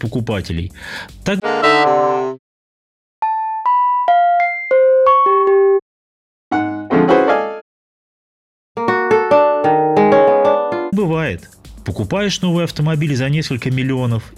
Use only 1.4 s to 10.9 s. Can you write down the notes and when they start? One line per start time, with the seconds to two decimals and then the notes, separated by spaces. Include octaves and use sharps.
1.43 D3 G#3 A#3
1.63 D3 D#4 E5
1.84 C3
3.22 A5
3.66 B5
4.08 F5
4.40 C7
4.71 C5
5.07 C#6
5.26 G4
5.47 G4
6.51 G#2 F#5
6.90 D3 F3 G#3 A3 C4 F#4
7.08 C#4 E4 F#4 G#4 B4 C5
7.27 A4 D5 D#5 F5 G#5
8.77 A#3
8.88 F#4
9.11 A4
9.31 D4
9.64 D#3
9.97 G#3
10.12 C#4
10.27 B3
10.45 D4
10.72 F4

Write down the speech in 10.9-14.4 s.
бывает. Покупаешь новый автомобиль за несколько миллионов